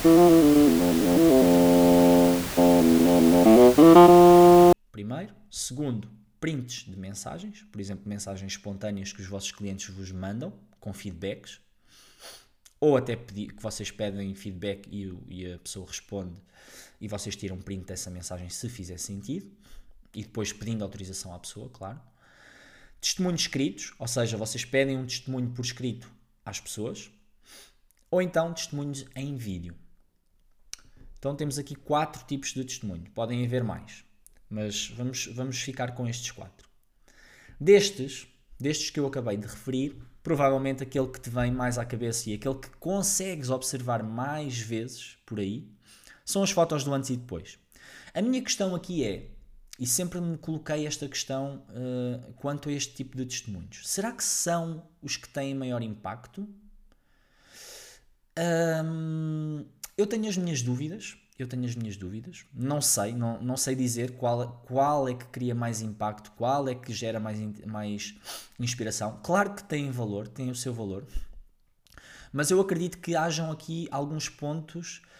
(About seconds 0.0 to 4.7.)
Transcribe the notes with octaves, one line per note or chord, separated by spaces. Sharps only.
E3
F3
E3
D3
D3
E2
F2
E2
G#2
F2
E3
C3
F2
F2
E2
E2
F2
E2
F2
A2
B2
D3
E3
F3
F3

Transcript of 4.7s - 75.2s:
primeiro. Segundo, prints de mensagens, por exemplo, mensagens espontâneas que os vossos clientes vos mandam com feedbacks, ou até pedir, que vocês pedem feedback e, e a pessoa responde e vocês tiram print dessa mensagem se fizer sentido, e depois pedindo autorização à pessoa, claro. Testemunhos escritos, ou seja, vocês pedem um testemunho por escrito às pessoas, ou então testemunhos em vídeo. Então temos aqui quatro tipos de testemunho, podem haver mais. Mas vamos, vamos ficar com estes quatro. Destes, destes que eu acabei de referir, provavelmente aquele que te vem mais à cabeça e aquele que consegues observar mais vezes por aí, são as fotos do antes e depois. A minha questão aqui é, e sempre me coloquei esta questão uh, quanto a este tipo de testemunhos: será que são os que têm maior impacto? Um, eu tenho as minhas dúvidas, eu tenho as minhas dúvidas, não sei, não, não sei dizer qual, qual é que cria mais impacto, qual é que gera mais, mais inspiração. Claro que tem valor, tem o seu valor, mas eu acredito que hajam aqui alguns pontos